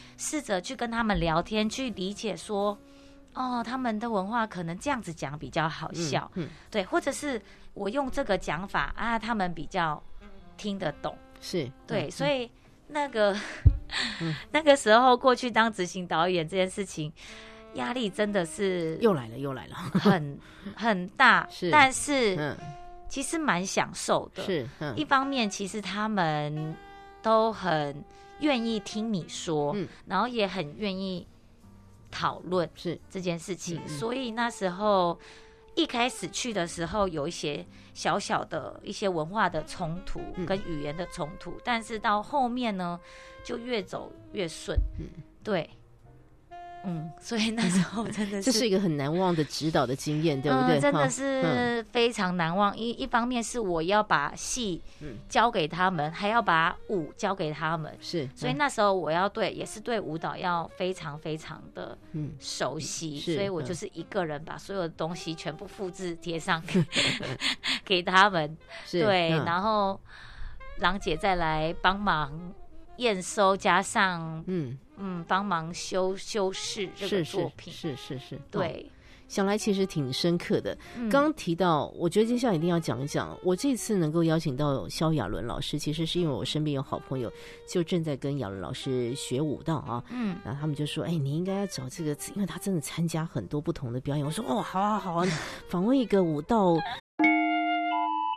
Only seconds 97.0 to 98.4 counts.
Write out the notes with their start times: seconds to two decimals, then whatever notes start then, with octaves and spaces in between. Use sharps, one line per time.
97.19 D#4 F5 C#7
97.91 A5 B5